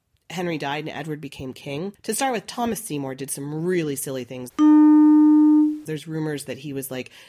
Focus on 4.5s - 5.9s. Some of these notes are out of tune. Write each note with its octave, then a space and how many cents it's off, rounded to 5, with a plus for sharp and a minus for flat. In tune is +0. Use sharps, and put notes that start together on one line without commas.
D#4 -45